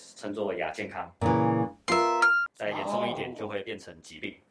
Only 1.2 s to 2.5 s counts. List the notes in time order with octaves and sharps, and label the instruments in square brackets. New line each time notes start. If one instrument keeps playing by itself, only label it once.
[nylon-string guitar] A#2 C#3 E3
[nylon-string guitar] B3 F4 A#4 [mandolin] E5 C6
[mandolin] F6